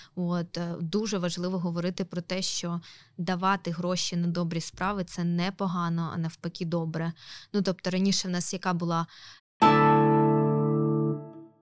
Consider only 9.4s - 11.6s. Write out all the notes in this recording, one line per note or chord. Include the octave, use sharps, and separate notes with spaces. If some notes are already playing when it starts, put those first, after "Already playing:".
A2 D3 E4 A5